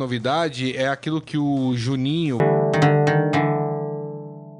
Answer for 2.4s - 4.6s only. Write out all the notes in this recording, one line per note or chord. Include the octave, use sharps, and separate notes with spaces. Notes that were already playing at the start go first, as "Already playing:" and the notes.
Already playing: D3 E3 G3 A3
D#3
D3
D#3
D3 E3